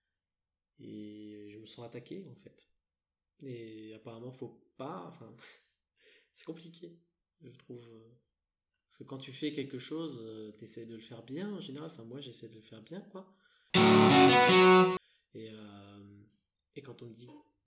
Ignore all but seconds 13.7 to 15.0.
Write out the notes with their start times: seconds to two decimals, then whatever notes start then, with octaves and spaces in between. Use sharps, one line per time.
13.75 A2 F#3
14.09 C#3 F#4
14.29 B3 B4
14.49 F#3